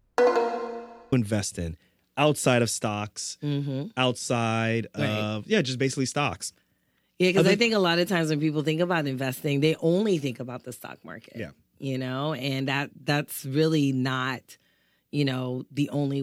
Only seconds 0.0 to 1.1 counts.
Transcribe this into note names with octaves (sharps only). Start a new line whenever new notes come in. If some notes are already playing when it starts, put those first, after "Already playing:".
B3
F4
A#3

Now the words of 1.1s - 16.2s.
invest in outside of stocks, outside Mm-hmm. Right. of, yeah, just basically stocks. Yeah, because Other- I think a lot of times when people think about investing, they only think about the stock market. Yeah. You know, and that that's really not, you know, the only